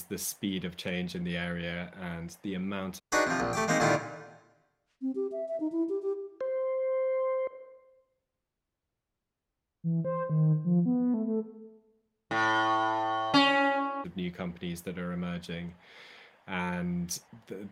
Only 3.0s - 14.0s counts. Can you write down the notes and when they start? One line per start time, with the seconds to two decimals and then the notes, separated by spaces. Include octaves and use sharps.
3.12 D4 D#4 F#4 G#4 B4
3.27 C3 F3
3.40 A#1
3.53 A3 G4 G5
3.68 G#3 A#3 C4 D#4 G#4
3.80 A#2 D3 D#3 G3 E4 F4
5.02 C4
5.15 G4
5.32 E5
5.48 E5
5.60 D#4
5.72 E4
5.89 G4
6.02 G4
6.41 C5
9.84 E3
10.05 C5
10.30 D#3
10.65 F3
10.86 B3
11.14 A3
11.27 A3
12.31 A2
13.34 C#4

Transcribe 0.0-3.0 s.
the speed of change in the area and the amount